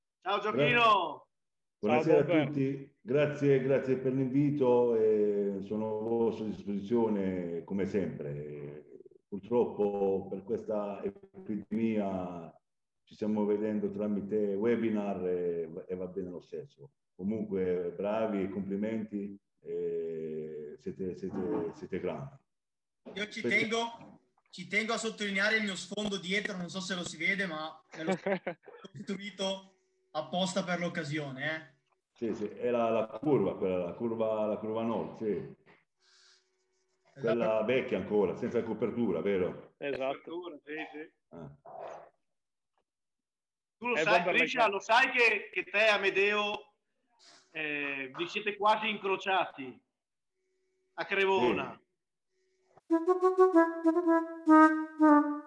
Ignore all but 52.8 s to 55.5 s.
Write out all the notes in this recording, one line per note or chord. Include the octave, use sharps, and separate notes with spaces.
E4
F#4
F#4
F#4
E4
E4
F4
E4
D#4
D#4
D4